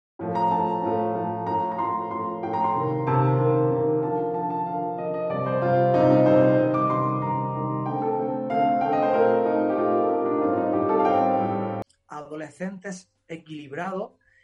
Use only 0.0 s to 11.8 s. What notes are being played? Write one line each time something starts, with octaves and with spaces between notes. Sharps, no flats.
A2 F3 A3
A#5
A2 F3 A3 A5
A2 F3 A3
A2 F3 A3
A2 F3 A3 A#5
A#5
A2 F3 A3 C6
A2 F3 A3 C6
A2 F3 A3 G5
A#5
C6
C3 D#3 A#3
C3 D#3 A#3 A5
C3 D#3 A#3
C3 D#3 A#3
D3 F3 A#3 A5
D3 F3 A#3 A5
A5
D3 F3 A#3 F5
D3 F3 A#3 D#5
D#5
C3 G3 C4 D5
C5
C3 G3 C4 F4
C3 G3 C4 D#4
D#4
C3 G3 C4 C5
C5
C3 D#3 G3 D#5
D6
C3 D#3 G3 C6
C3 D#3 G3 A#5
C3 D#3 G3
D3 A3 C4 G5
A4
D3 A3 C4
D3 A3 C4 F5
D3 A3 C4 G5
D#5
C5
A#2 A3 C4 A#4
A#2 A3 C4 D#4
G4
A#2 A3 C4 F4
A4
A#2 A3 C4 G4
D4
D#4
A2 G3 C4 F4
D#4
A2 G3 C4 G4
A4
F5
A2 G3 C4 G5
A2 G3 C4